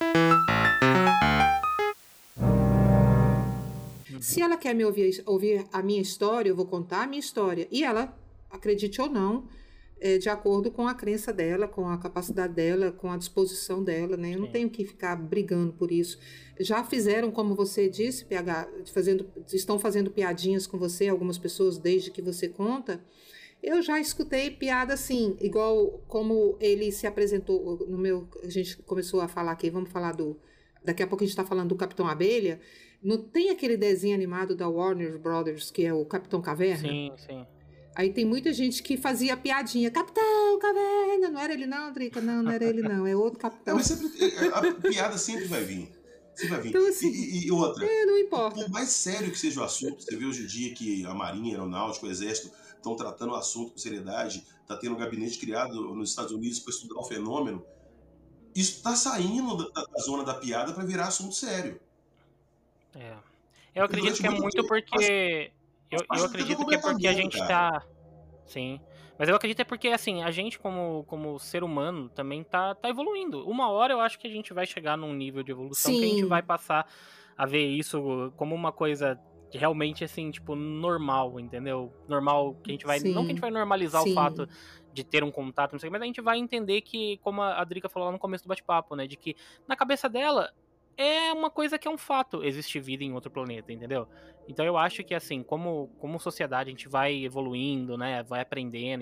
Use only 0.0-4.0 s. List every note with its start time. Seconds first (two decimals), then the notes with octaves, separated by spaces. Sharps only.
0.01 E4
0.15 E3
0.31 E6
0.48 A1
0.65 A6
0.82 C3
0.95 F#3
1.07 G#5
1.21 D2
1.40 G5
1.63 D#6
1.79 G#4
2.40 B1 F2 B2 D3 D#3 G3